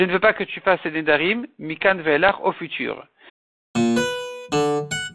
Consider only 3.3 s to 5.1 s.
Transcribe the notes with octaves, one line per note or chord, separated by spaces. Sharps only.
A#2
B4
D3
F#5